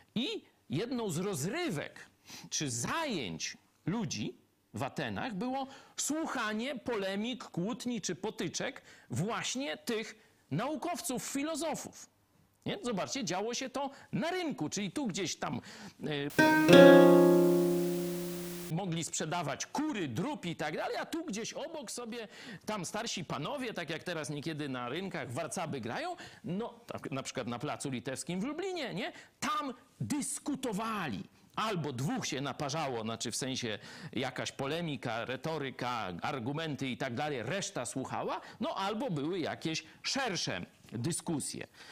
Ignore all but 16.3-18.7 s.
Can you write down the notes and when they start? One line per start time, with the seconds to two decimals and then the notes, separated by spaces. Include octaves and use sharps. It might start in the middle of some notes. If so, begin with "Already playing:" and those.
16.39 D#4
16.68 F3 C#4